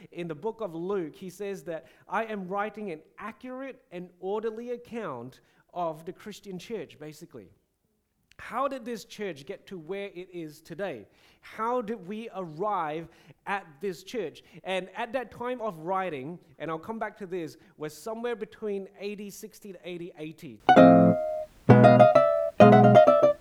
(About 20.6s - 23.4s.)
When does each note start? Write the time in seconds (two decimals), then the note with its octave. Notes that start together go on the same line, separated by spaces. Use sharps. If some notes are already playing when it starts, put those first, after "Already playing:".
20.69 F#5
20.76 A2 F3 A3 C4 D#5 F5
21.69 B1 B2 G#3 B3
21.84 D#5 F5
21.99 D#5 F5
22.15 D5 E5
22.60 B1 B2 G#3 D#5 F5
22.72 E5 F#5
22.84 D#5 F5
22.95 D#5 F5
23.07 D5 E5
23.23 D5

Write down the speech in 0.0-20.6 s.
in the book of Luke. He says that I am writing an accurate and orderly account of the Christian church, basically. How did this church get to where it is today? How did we arrive at this church? And at that time of writing, and I'll come back to this, was somewhere between AD 60 to AD 80.